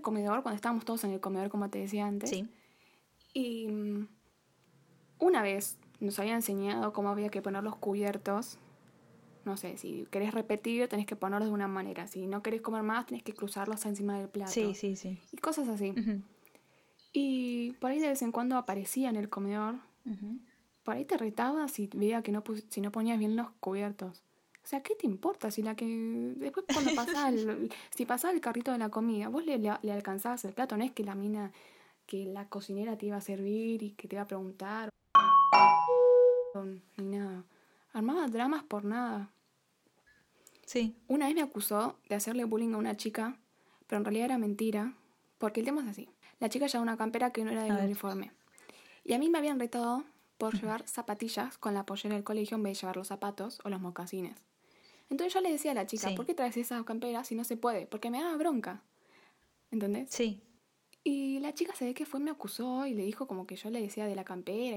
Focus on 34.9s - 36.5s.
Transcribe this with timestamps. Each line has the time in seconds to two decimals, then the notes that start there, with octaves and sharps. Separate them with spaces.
35.15 C#6
35.53 G#5 B5
35.88 B4